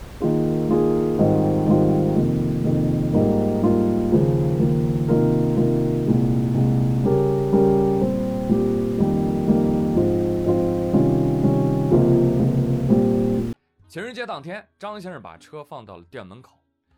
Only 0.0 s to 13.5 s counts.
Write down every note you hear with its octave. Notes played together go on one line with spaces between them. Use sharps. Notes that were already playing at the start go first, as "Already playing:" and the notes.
D#3 A#3 F4 G#4
D#3 A#3 F4 G#4
G#2 D#3 G3 C4 F4
G#2 D#3 G3 C4 F4
F2 C3 D#3 A#3
F2 C3 D#3 A#3
G#2 G3 A#3 F4 A#4
G#2 G3 A#3 F4 A#4
D#2 C#3 F3 A#3
D#2 C#3 F3 A#3
C3 D#3 A#3 F4 A#4
C3 D#3 A#3 F4 A#4
C2 A#2 G#3
C2 A#2 G#3
C#3 G3 C#4 G4 A#4
C#3 G3 C#4 G4 A#4
A#2 G3 C4 G4
A#2 G3 C4 G4
F2 D#3 G3 A#3
F2 D#3 G3 A#3
G#2 F3 C4 F4
G#2 F3 C4 F4
C3 D#3 G3 C#4 F4
C3 D#3 G3 C#4 F4
C#2 C3 F3 A#3 F4
C#2 C3 F3 A#3 F4
A#2 G3 C4 G4
A#2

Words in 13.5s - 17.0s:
情人节当天，张先生把车放到了店门口，